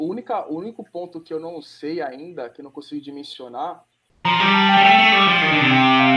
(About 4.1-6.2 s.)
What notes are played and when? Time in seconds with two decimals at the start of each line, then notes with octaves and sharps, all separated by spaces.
4.25 F3 A#5
4.40 G3
4.54 A5
4.69 G5
4.77 G3
4.84 A3 G5
4.98 A3
5.12 G3
5.27 F3
5.42 D#3
5.51 D3
5.61 C3
5.71 G5
6.00 F5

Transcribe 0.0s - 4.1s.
O, única, o único ponto que eu não sei ainda, que eu não consigo dimensionar,